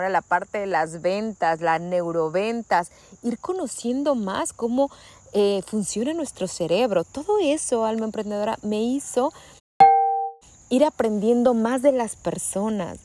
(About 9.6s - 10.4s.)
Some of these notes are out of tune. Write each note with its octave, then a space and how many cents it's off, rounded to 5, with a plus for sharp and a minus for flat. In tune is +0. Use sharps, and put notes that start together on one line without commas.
A#4 +0 G5 +0